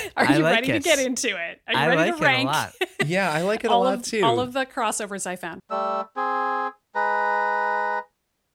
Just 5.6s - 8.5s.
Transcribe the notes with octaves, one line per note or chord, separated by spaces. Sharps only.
G3 A3 E6
C4 G#4
G#3 B4 A#5